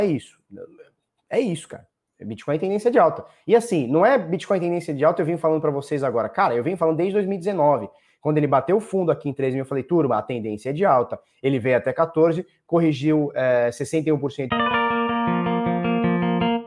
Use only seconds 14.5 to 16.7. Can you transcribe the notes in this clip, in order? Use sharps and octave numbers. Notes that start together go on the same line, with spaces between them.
A#3 D#5
D5
B4
A#3 A#4 D5
A#3
A#3
F3
A#3
F3
A#3
F3
A#3
A#3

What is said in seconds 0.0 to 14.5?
isso. É isso, cara. Bitcoin é tendência de alta. E assim, não é Bitcoin tendência de alta, eu vim falando para vocês agora. Cara, eu venho falando desde 2019. Quando ele bateu o fundo aqui em 3 mil, eu falei, turma, a tendência é de alta. Ele veio até 14, corrigiu é, 61%